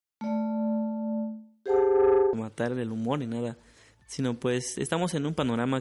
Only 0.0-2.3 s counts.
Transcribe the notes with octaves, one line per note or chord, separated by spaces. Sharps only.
A3 D5
G4 G#4 C5 F#5 G5 A5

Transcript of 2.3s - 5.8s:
matar el humor ni nada, sino pues estamos en un panorama